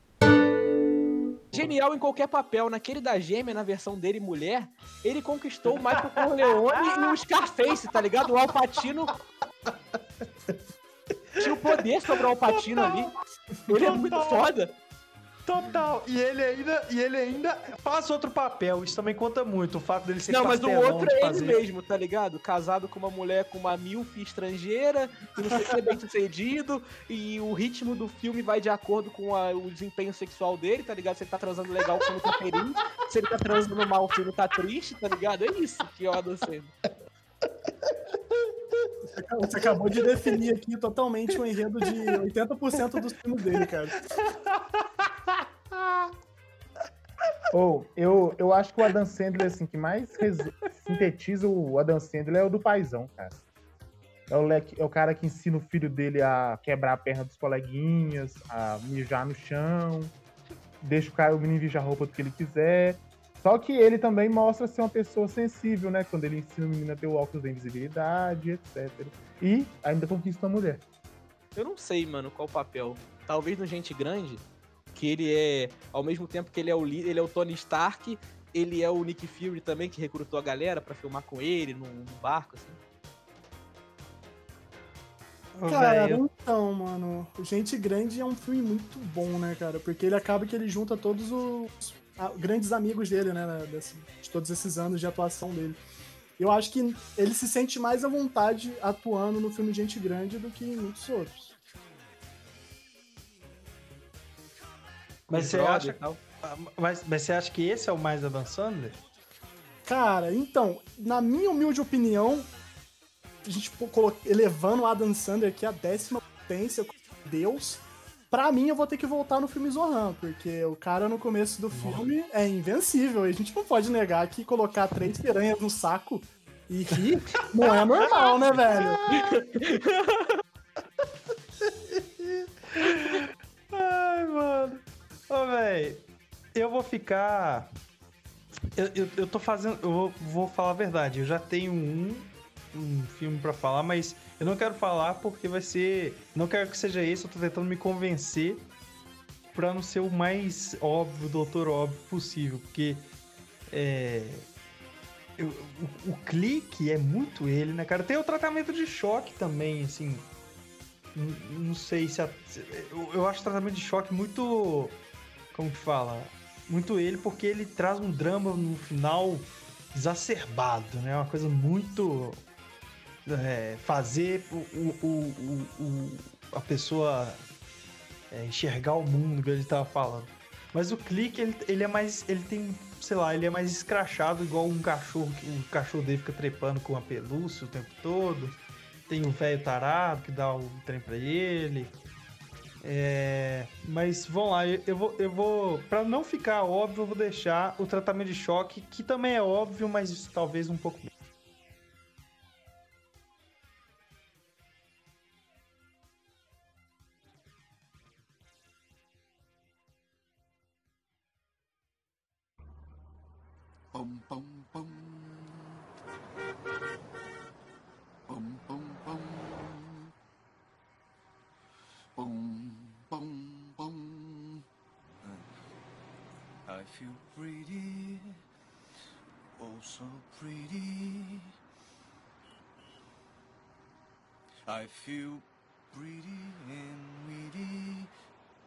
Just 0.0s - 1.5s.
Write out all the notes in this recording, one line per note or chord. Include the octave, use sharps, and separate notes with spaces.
B3 D4 A4